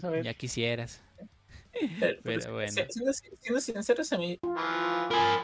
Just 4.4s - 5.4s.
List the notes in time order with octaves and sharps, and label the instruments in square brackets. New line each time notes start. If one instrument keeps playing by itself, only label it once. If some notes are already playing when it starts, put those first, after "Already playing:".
[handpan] F4
[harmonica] E3 F3
[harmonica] F3 B5 [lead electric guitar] A#4 G#5